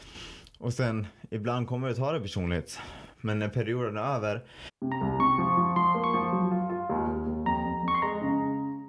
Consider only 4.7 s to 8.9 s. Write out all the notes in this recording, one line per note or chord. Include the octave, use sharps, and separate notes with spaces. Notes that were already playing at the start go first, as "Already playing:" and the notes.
C3
A#5
C2
C3 C#6
F3
F3
F3 C6
A#3
C#6
F3
F#3
F4
F4
D#2
D#2
D#2
F2 A#5
F2
F2 C#6
C6
G#3 A#5
C#3